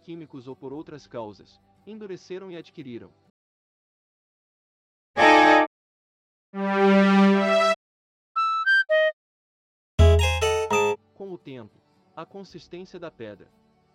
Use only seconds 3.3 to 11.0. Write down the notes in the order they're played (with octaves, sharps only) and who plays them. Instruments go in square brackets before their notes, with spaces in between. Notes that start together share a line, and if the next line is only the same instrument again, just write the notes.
[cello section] D#4 A4 D5 [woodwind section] F4 G5 G#5
[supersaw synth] G3
E5
[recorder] E6
G6
D#5
[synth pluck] E2 [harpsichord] G#3 E4
[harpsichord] C5 G#5 A#5
A4 D#5 F#5
[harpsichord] G#2 A5 [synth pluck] A#5 D#6 D7